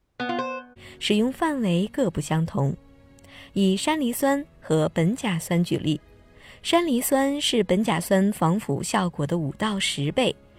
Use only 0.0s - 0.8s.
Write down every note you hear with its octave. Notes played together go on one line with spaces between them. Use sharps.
B3
F4
C5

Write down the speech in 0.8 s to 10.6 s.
使用范围各不相同。以山梨酸和苯甲酸举例，山梨酸是苯甲酸防腐效果的五到十倍，